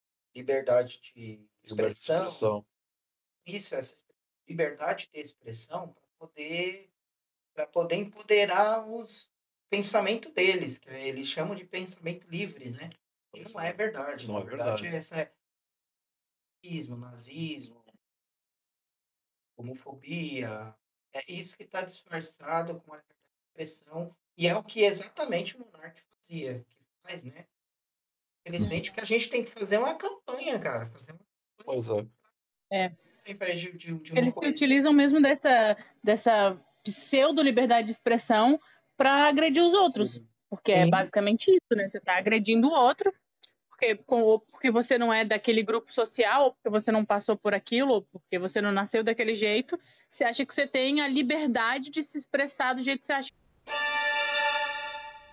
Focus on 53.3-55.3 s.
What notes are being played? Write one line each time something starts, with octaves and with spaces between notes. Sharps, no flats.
D5 A5 D6 F6 A6 A#6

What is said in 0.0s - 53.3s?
Liberdade de expressão. Expressão. Isso, essa liberdade de expressão para poder para poder empoderar os pensamento deles, que eles chamam de pensamento livre, né? E não é verdade. Não é verdade, verdade. essa é nazismo, nazismo, homofobia. É isso que está disfarçado com a liberdade de expressão. E é o que exatamente o Monark fazia, que faz, né? Infelizmente, que a gente tem que fazer uma campanha, cara. Fazer uma Pois é. invés de, de, de uma Eles se utilizam mesmo dessa, dessa pseudo-liberdade de expressão para agredir os outros. Porque é Sim. basicamente isso, né? Você tá agredindo o outro porque, com, ou porque você não é daquele grupo social, ou porque você não passou por aquilo, ou porque você não nasceu daquele jeito. Você acha que você tem a liberdade de se expressar do jeito que você acha